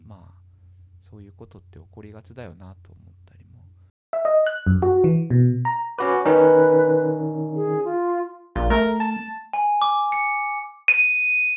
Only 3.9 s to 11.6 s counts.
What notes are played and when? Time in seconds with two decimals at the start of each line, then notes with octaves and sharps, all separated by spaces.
4.13 E5
4.25 D#5
4.47 F#6
4.67 F#2
4.82 F#4
5.04 E3
5.30 B2
5.65 A#5
5.99 C#4 F#4 B4 D6
6.25 D#3 C#4 D#4 B4
7.55 G#4
7.85 F4
8.56 A#1 F4
8.70 A3 A#4
9.00 A5
9.53 G#5
9.82 D6
10.12 C#7
10.88 D#7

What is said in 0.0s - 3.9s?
まあそういうことって起こりがちだよなと思ったりも